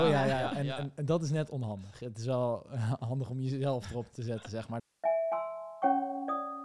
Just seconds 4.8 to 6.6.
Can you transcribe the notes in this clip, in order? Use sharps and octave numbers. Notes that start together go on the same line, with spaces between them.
E5 G#5
G#5 A5 C6 E6
C#4 C#5 F#5 G5 C#6
D5 D#6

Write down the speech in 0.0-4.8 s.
Ja, ja, En, En, dat is net onhandig. Het is wel uh, handig om jezelf erop te zetten, zeg maar.